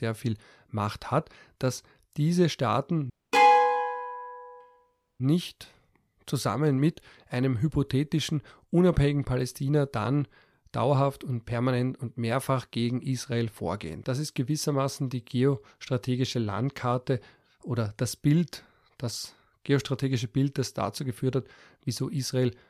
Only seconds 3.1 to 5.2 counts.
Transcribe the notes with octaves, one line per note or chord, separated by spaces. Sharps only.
B4 G#5 C6